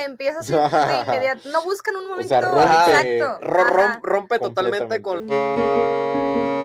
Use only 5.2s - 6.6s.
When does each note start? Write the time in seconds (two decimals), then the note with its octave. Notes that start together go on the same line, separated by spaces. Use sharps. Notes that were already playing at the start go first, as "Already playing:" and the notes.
Already playing: A3
5.30 C#3
5.56 C#3 A#3
5.75 A#3
6.14 C#4
6.34 A#3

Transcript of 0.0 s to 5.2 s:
empieza así de inmediato. No buscan un momento sea, rompe- exacto. Rom- rompe totalmente con.